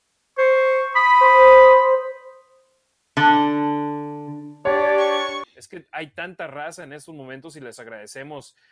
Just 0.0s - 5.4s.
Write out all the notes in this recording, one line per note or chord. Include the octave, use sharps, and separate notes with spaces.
C5 C#6
B5 D#6 B6
C5
D3
D4 G4 C#5 D5
C#6